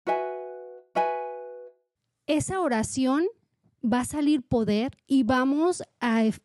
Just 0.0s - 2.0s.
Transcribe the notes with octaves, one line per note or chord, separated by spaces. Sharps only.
F#4 B4 E5 G#5
F#4 B4 E5 G#5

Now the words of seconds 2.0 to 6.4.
esa oración va a salir poder y vamos a,